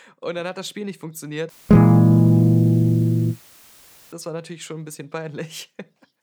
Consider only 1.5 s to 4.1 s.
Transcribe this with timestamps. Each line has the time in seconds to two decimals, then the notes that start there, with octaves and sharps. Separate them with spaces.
1.71 A#2 E3 G#3